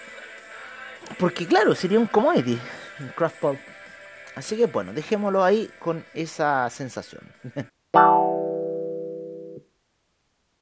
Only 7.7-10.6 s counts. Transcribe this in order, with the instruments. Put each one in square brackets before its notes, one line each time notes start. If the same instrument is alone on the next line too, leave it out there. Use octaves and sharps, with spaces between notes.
[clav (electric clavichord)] E3 G3 F#5 A5